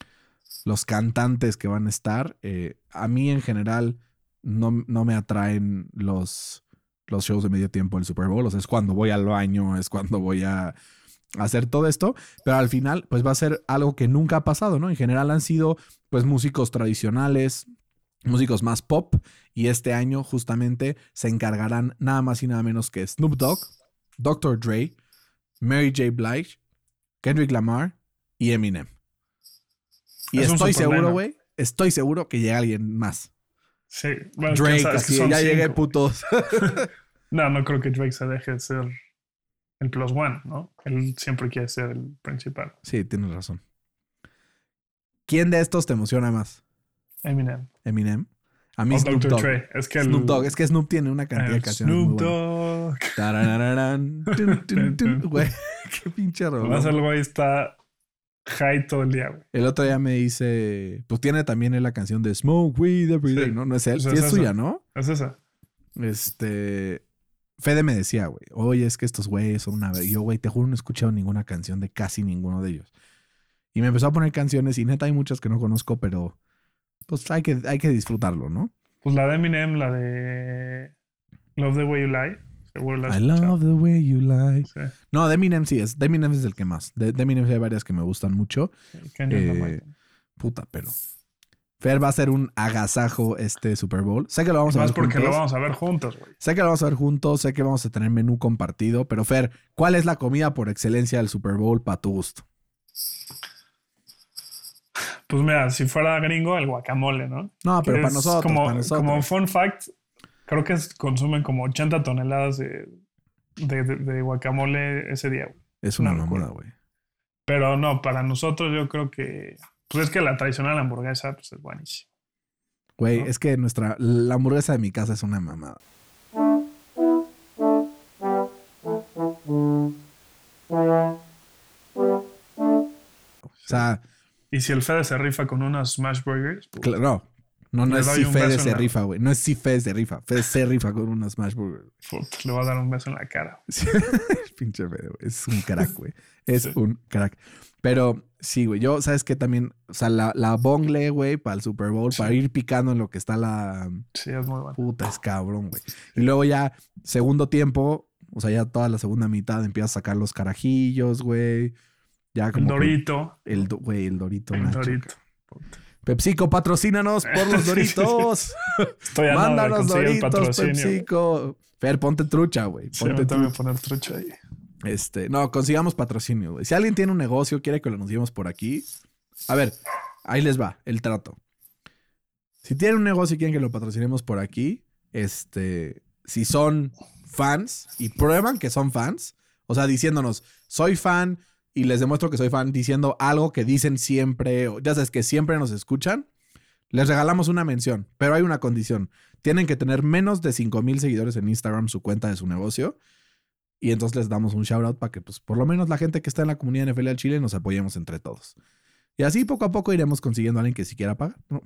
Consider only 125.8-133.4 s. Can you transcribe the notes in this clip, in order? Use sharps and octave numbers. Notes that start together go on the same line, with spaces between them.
A3 D4
B3 E4
A3 D4
G3 B3
E3 A3
E3
D3
E3
G3 B3
A3 D4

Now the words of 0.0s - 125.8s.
los cantantes que van a estar. Eh, a mí en general no, no me atraen los, los shows de medio tiempo del Super Bowl. O sea, es cuando voy al baño, es cuando voy a hacer todo esto. Pero al final, pues va a ser algo que nunca ha pasado, ¿no? En general han sido, pues, músicos tradicionales, músicos más pop. Y este año, justamente, se encargarán nada más y nada menos que Snoop Dogg, Dr. Dre, Mary J. Blige, Kendrick Lamar y Eminem. Y Es estoy seguro, güey, estoy seguro que llega alguien más. Sí, bueno, Drake, así, ya llegué, putos. No, no creo que Drake se deje de ser el plus one, ¿no? Él siempre quiere ser el principal. sí, tienes razón. ¿Quién de estos te emociona más? Eminem. Eminem. A mí O Snoop. Dogg. Es que el- Snoop Dogg. Es que Snoop tiene una cantidad de canciones Snoop. Dogg. Güey, qué pinche Además, rollo. el güey está high todo el día, güey. El otro día me dice, pues tiene también la canción de Smoke Weed Every Day, Sí. ¿no? No es él, Pues sí es es suya, ¿no? Es esa. Este, Fede me decía, güey, oye, es que estos güeyes son una... Y yo, güey, te juro, no he escuchado ninguna canción de casi ninguno de ellos. Y me empezó a poner canciones y neta hay muchas que no conozco, pero pues hay que, hay que disfrutarlo, ¿no? Pues la de Eminem, la de Love the Way You Lie. Seguro la I escuchado. love the way you lie. Sí. No, de Eminem sí es. De Eminem es el que más. De, de Eminem hay varias que me gustan mucho. Eh. Puta, pero... Fer va a ser un agasajo este Super Bowl. Sé que lo vamos a Más ver porque juntos. lo vamos a ver juntos, güey. Sé que lo vamos a ver juntos, sé que vamos a tener menú compartido, pero Fer, ¿cuál es la comida por excelencia del Super Bowl para tu gusto? Pues mira, si fuera gringo, el guacamole, ¿no? No, pero para nosotros, como, para nosotros. Como fun fact, creo que consumen como 80 toneladas de, de, de- de guacamole ese día, güey. es una locura. güey. Pero no, para nosotros yo creo que... Pues es que la tradicional hamburguesa pues es buenísima. Güey, ¿No? es que nuestra, la hamburguesa de mi casa es una mamada.